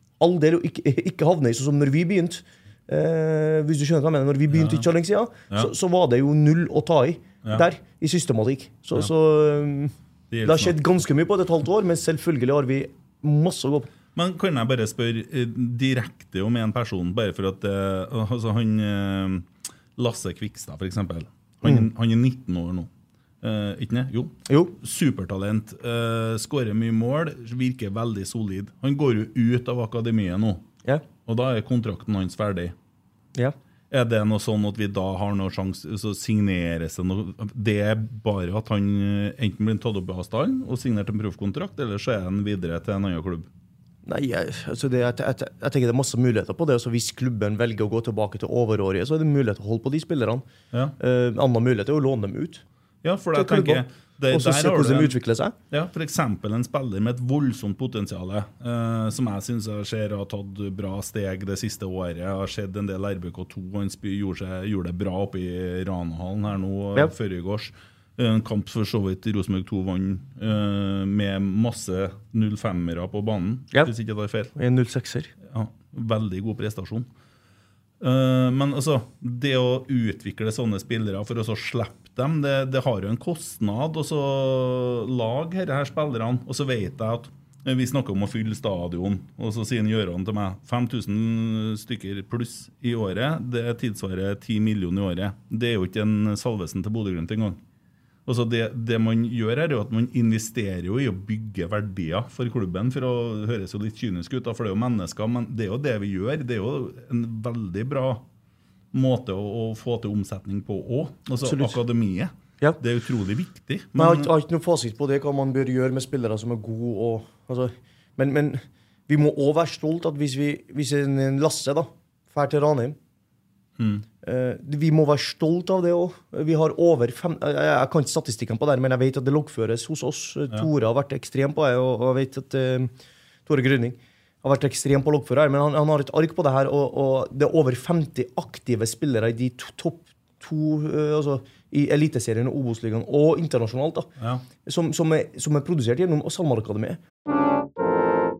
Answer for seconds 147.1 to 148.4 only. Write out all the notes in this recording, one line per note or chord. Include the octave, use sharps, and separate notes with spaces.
D2 G2 C#3 C#4 D4
A1 F2 F3 A4 A#4 C5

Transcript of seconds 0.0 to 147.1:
all del å ikke, ikke havne i, sånn som når vi begynte. Eh, hvis du skjønner hva jeg mener. Når vi begynte ikke så lenge siden, Ja. så, så var det jo null å ta i Ja. der, i systematikk. Så, så um, Det det, har skjedd ganske mye på et halvt år, men selvfølgelig har vi masse å gå på. Men kan jeg bare spørre eh, direkte om en person, bare for at eh, altså han eh, Lasse Kvikstad, eksempel. Han, han er 19 år nå. Eh, ikke det? Jo. Jo. Supertalent. Uh, Skårer mye mål, virker veldig solid. Han går jo ut av akademiet nå, Ja. og da er kontrakten hans ferdig. Ja. Er det noe sånn at vi da har noen sjanse, så signeres det noe Det er bare at han eh, enten blir tatt opp i stallen og signert en proffkontrakt, eller så er han videre til en annen klubb? Nei, altså det, jeg, jeg, jeg tenker det er masse muligheter på det. Altså hvis klubben velger å gå tilbake til overårige, så er det mulighet til å holde på de spillerne. Ja. Uh, annen mulighet er å låne dem ut. Ja, for jeg tenker klubber. Det, Og så se hvordan de utvikler seg. Ja, F.eks. en spiller med et voldsomt potensial, eh, som jeg syns har tatt bra steg det siste året. Jeg har sett en del RBK2. Han gjorde, seg, gjorde det bra oppe i Ranahallen her nå Ja. ja. før i gårs. En kamp for så vidt Rosenborg 2 vant eh, med masse 05-ere på banen, Ja. hvis ikke det er feil. En 06-er. Ja, veldig god prestasjon. Uh, men altså, det å utvikle sånne spillere for å så slippe dem, det, det har jo en kostnad. Og så lag disse her spillerne. Og så vet jeg at eh, vi snakker om å fylle stadion, og så sier Gjøran til meg 5000 stykker pluss i året. Det tilsvarer 10 millioner i året. Det er jo ikke en Salvesen til Bodø-Glimt engang. Altså det, det man gjør, er jo at man investerer jo i å bygge verdier for klubben. For å høres jo litt kynisk ut, for det er jo mennesker, men det er jo det vi gjør. Det er jo en veldig bra måte å, å få til omsetning på òg. Altså Absolutt. akademiet. Ja. Det er utrolig viktig. Men Men, jeg har ikke noen fasit på det, hva man bør gjøre med spillere som er gode. Og, altså, men, men vi må òg være stolt at hvis, vi, hvis en, Lasse da, drar til Ranheim eh, Vi må være stolt av det òg. Vi har over fem, jeg, jeg kan ikke statistikken på det, men jeg vet at det loggføres hos oss. Tore har vært ekstrem på det, og, og jeg vet at eh, Tore Grønning har vært ekstrem på loggfører, men han, han har et ark på det her, og, og det er over 50 aktive spillere i de to, topp to uh, altså, i Eliteserien og Obos-ligaen og internasjonalt, da, Ja. som, som, er, som er produsert gjennom SalMar-akademiet.